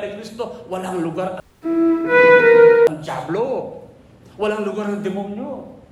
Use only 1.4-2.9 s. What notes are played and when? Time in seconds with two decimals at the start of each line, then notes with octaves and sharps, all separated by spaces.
1.65 E4
2.08 B4
2.42 A#4